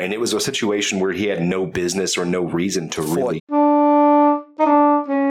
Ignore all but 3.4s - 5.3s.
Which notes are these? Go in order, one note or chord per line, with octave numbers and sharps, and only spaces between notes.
D4
D#4
D4
C#4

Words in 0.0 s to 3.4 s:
And it was a situation where he had no business or no reason to really